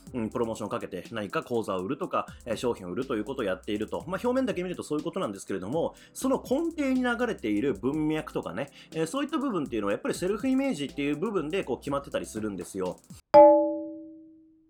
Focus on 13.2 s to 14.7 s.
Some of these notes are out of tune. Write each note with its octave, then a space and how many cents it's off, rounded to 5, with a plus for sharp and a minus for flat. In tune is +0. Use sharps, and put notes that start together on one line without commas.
D#4 +45 D5 +5 G#5 +45